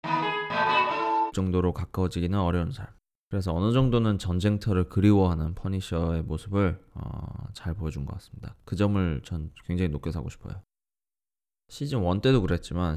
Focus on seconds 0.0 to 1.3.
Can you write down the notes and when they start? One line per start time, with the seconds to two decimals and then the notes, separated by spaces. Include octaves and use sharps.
0.04 D#3 A#3 B3
0.22 G#4
0.50 A#2 A3 A#3
0.66 A#2 B3 F#4
0.86 E4 A4 D5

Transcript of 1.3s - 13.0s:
정도로 가까워지기는 어려운 삶. 그래서 어느 정도는 전쟁터를 그리워하는 퍼니셔의 모습을 어, 잘 보여준 것 같습니다. 그 점을 전 굉장히 높게 사고 싶어요. 시즌 1 때도 그랬지만